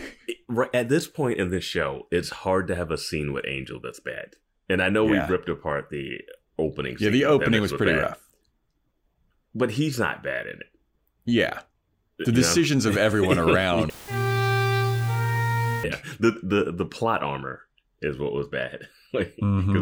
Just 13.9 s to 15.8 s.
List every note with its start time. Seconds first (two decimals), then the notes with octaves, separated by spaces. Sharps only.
14.09 A#2 G4
15.09 A#4